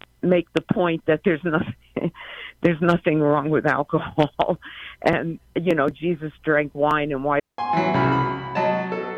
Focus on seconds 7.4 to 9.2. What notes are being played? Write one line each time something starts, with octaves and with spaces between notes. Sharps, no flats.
G#5 C6
E3 F#3
C2 C#3 F#4 B5
B5
F#3 D#5 A5
A4